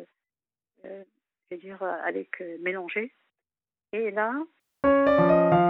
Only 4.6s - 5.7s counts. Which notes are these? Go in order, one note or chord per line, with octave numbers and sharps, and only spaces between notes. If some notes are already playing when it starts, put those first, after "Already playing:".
C#4 C#5
D5
F3
D#5
F3 F5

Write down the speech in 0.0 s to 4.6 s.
euh, je vais dire euh, avec euh, mélangé. Et là,